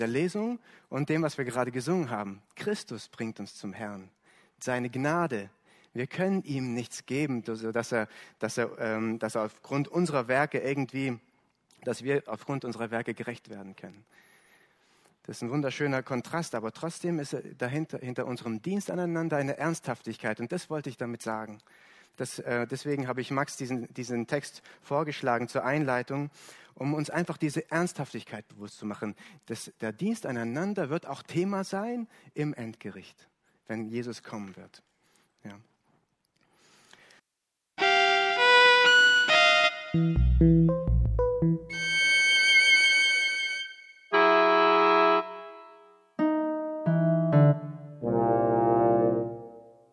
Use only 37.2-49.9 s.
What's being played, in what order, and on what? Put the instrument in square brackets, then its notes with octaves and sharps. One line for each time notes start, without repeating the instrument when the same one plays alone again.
[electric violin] G4 F5
B4
F#6
D#5 F5
[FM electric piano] E3
B1
E3
C5
A#1
A1
B4
E3
[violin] G6 C#7
[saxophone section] F#3 E4 G#4 E5
[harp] D#4
E3
D3
[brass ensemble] C2 A#2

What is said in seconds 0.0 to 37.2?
der Lesung und dem, was wir gerade gesungen haben. Christus bringt uns zum Herrn. Seine Gnade. Wir können ihm nichts geben, dass er, dass er, ähm, dass er aufgrund unserer Werke irgendwie, dass wir aufgrund unserer Werke gerecht werden können. Das ist ein wunderschöner Kontrast, aber trotzdem ist dahinter, hinter unserem Dienst aneinander eine Ernsthaftigkeit. Und das wollte ich damit sagen. Das, äh, deswegen habe ich Max diesen, diesen Text vorgeschlagen zur Einleitung, um uns einfach diese Ernsthaftigkeit bewusst zu machen. Das, der Dienst aneinander wird auch Thema sein im Endgericht, wenn Jesus kommen wird. Ja.